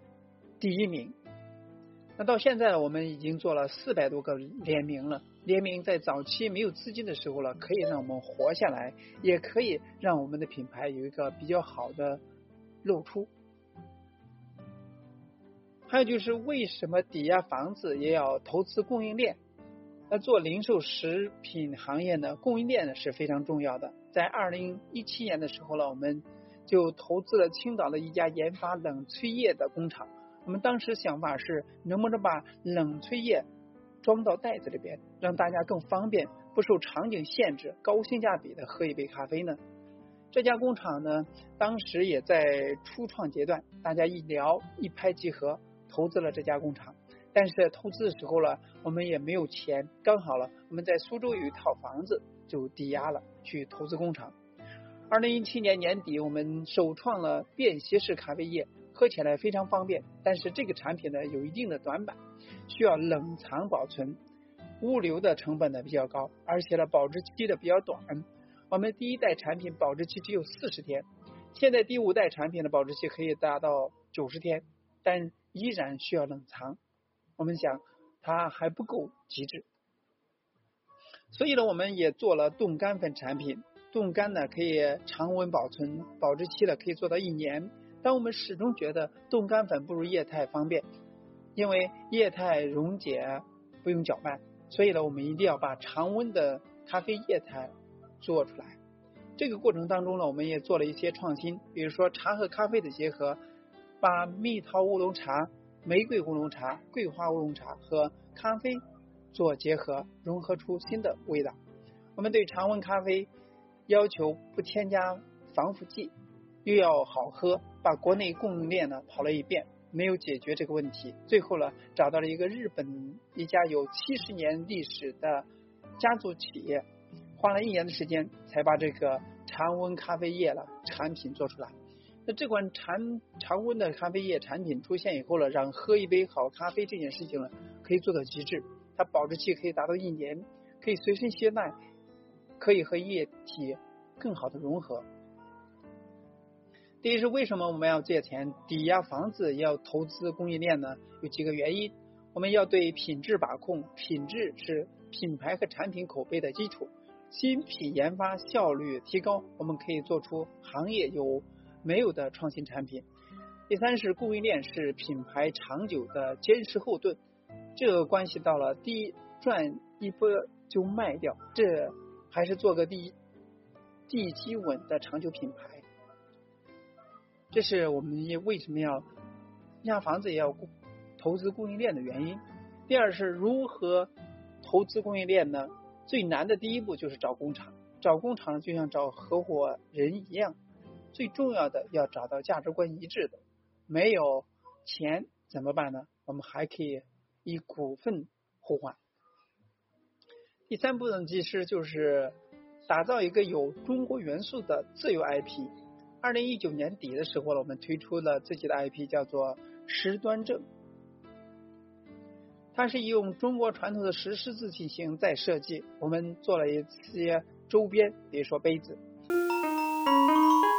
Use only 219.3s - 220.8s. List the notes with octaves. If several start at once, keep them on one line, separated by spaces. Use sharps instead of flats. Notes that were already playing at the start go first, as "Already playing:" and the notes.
Already playing: F4
A#5
D#4
A#5
C#4 B5
D#4
C#6
B5
C#6
G#4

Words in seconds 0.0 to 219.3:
第一名。那到现在呢，我们已经做了四百多个联名了。联名在早期没有资金的时候呢，可以让我们活下来，也可以让我们的品牌有一个比较好的露出。还有就是为什么抵押房子也要投资供应链？那做零售食品行业呢，供应链呢是非常重要的。在二零一七年的时候呢，我们就投资了青岛的一家研发冷萃液的工厂。我们当时想法是，能不能把冷萃液装到袋子里边，让大家更方便，不受场景限制，高性价比的喝一杯咖啡呢？这家工厂呢，当时也在初创阶段，大家一聊一拍即合，投资了这家工厂。但是投资的时候呢，我们也没有钱，刚好了，我们在苏州有一套房子，就抵押了去投资工厂。二零一七年年底，我们首创了便携式咖啡液，喝起来非常方便。但是这个产品呢，有一定的短板，需要冷藏保存，物流的成本呢比较高，而且呢保质期的比较短。我们第一代产品保质期只有四十天，现在第五代产品的保质期可以达到九十天，但依然需要冷藏。我们想它还不够极致，所以呢，我们也做了冻干粉产品。冻干呢可以常温保存，保质期呢可以做到一年。但我们始终觉得冻干粉不如液态方便，因为液态溶解不用搅拌，所以呢，我们一定要把常温的咖啡液态做出来。这个过程当中呢，我们也做了一些创新，比如说茶和咖啡的结合，把蜜桃乌龙茶。玫瑰乌龙茶、桂花乌龙茶和咖啡做结合，融合出新的味道。我们对常温咖啡要求不添加防腐剂，又要好喝，把国内供应链呢跑了一遍，没有解决这个问题。最后呢，找到了一个日本一家有七十年历史的家族企业，花了一年的时间才把这个常温咖啡液了产品做出来。那这款常常温的咖啡液产品出现以后呢，让喝一杯好咖啡这件事情呢，可以做到极致。它保质期可以达到一年，可以随身携带，可以和液体更好的融合。第一是为什么我们要借钱抵押房子要投资供应链呢？有几个原因，我们要对品质把控，品质是品牌和产品口碑的基础。新品研发效率提高，我们可以做出行业有。没有的创新产品。第三是供应链是品牌长久的坚实后盾，这个关系到了第一赚一波就卖掉，这还是做个地地基稳的长久品牌。这是我们为什么要压房子也要投资供应链的原因。第二是如何投资供应链呢？最难的第一步就是找工厂，找工厂就像找合伙人一样。最重要的要找到价值观一致的，没有钱怎么办呢？我们还可以以股份互换。第三步呢，其实就是 打造一个有中国元素的自由 IP。二零一九年底的时候呢，我们推出了自己的 IP，叫做 石端正。它是用中国传统的石狮子进行再设计。我们做了一些周边，比如说杯子，